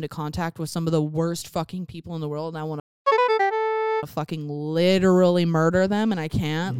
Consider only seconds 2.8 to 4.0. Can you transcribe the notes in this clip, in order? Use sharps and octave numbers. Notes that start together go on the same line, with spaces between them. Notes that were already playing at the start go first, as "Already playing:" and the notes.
C#5
A4
B4
A4
G4
A4